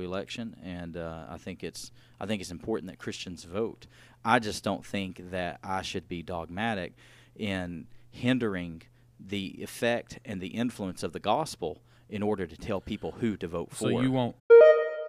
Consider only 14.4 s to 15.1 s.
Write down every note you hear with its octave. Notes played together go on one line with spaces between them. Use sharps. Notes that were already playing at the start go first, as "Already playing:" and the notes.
A#4
D#5